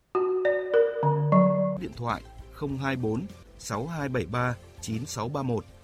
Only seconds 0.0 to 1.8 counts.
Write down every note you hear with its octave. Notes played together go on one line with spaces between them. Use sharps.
F#4
D5
A#4
D3
F#3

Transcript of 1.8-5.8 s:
điện thoại 024 6273 9631